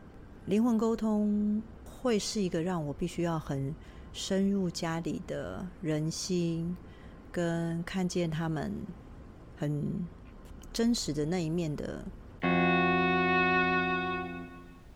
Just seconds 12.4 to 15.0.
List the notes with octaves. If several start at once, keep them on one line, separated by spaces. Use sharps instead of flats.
F2 F#4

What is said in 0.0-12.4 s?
灵魂沟通会是一个让我必须要很深入家里的人心，跟看见他们很真实的那一面的